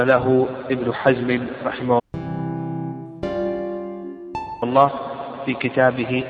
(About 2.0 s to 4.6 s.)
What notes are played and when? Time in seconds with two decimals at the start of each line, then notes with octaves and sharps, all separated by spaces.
2.14 C3 E3 G3
3.23 G3 C#4 F4 D5
4.35 A5